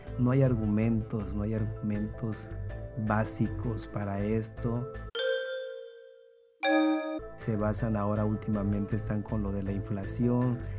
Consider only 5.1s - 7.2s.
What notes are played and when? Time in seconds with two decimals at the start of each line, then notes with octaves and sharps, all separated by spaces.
5.15 A#4 C5
6.63 D#4 C#5 G5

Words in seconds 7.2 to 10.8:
Se basan ahora últimamente, están con lo de la inflación.